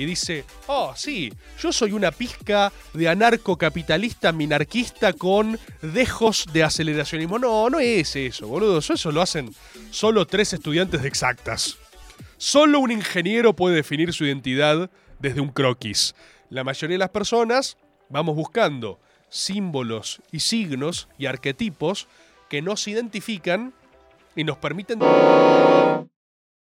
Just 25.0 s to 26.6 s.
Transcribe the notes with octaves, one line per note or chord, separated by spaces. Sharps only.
D3 D#3 F3 F#3 B3 C#4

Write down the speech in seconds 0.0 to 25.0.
dice, oh sí, yo soy una pizca de anarcocapitalista minarquista con dejos de aceleracionismo. No, no es eso, boludo, eso lo hacen solo tres estudiantes de exactas. Solo un ingeniero puede definir su identidad desde un croquis. La mayoría de las personas vamos buscando símbolos y signos y arquetipos que nos identifican y nos permiten